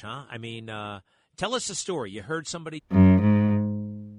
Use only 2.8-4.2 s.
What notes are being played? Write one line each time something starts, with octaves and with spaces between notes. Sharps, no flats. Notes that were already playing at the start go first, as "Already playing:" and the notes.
F#2
G#2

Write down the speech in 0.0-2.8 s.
huh? I mean, uh, tell us the story. You heard somebody